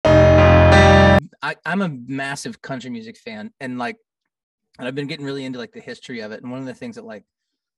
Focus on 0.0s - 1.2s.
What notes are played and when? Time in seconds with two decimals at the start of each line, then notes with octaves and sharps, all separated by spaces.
0.05 F1 D#4
0.38 F2
0.72 G3 G4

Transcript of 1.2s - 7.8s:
I, I'm a massive country music fan and like and I've been getting really into like the history of it. And one of the things that like